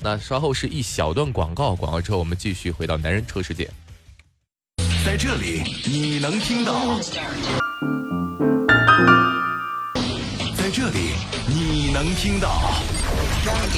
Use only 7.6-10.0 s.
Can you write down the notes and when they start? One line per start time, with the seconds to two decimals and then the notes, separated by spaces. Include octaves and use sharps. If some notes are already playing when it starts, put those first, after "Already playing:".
Already playing: D6 F6
7.82 D3 A3 C4
8.11 F2
8.39 D3 A3 C4
8.68 A#1 F6 A6
8.87 D#6 G6
8.98 A#2 F3 C4
9.07 D6 F6